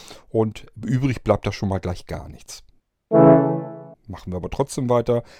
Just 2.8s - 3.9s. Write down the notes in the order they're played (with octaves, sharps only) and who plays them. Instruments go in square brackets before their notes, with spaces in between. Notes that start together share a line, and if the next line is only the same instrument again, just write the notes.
[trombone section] C#3 E3 A3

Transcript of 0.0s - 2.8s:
und übrig bleibt da schon mal gleich gar nichts.